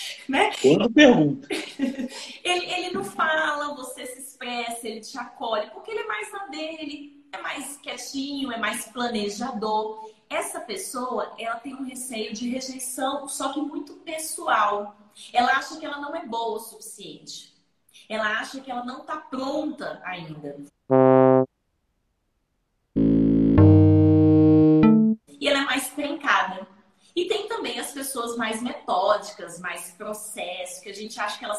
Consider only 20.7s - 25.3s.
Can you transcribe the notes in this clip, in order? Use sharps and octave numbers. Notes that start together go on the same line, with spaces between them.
C3
A1
G2 D#3
A3